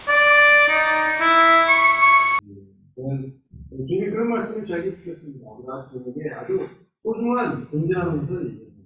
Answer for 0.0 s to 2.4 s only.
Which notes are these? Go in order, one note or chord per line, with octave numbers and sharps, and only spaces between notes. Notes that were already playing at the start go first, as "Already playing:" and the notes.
D5
D#4
E4
C#6
C#6